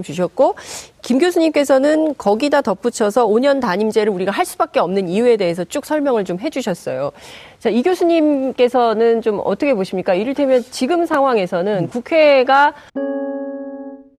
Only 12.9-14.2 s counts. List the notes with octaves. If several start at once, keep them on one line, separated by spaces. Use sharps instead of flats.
C4 C#4 A4 C#5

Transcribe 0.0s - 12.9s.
주셨고 김 교수님께서는 거기다 덧붙여서 5년 단임제를 우리가 할 수밖에 없는 이유에 대해서 쭉 설명을 좀 해주셨어요. 자, 이 교수님께서는 좀 어떻게 보십니까? 이를테면 지금 상황에서는 음. 국회가